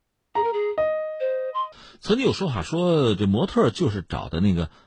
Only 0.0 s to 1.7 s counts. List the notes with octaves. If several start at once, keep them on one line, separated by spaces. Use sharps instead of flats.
G#4 A#5
A#4
G#4
D#5
C5
C6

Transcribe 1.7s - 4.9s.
曾经有说法说这模特就是找的那个。